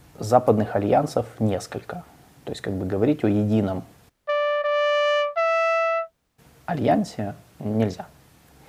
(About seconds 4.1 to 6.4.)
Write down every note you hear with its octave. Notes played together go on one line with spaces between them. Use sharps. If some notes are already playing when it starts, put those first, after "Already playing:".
D5
D5
E5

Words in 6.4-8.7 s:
альянсе нельзя.